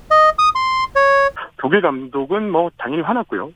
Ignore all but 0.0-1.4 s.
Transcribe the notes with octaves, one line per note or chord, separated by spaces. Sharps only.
D#5
D#6
C6
C#5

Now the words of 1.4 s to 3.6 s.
독일 감독은 뭐 당연히 화났고요.